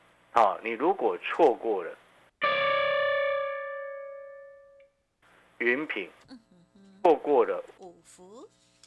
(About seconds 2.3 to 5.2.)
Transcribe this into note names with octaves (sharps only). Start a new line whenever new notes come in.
C#5 D5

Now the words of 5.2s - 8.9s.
云品，错过了五福，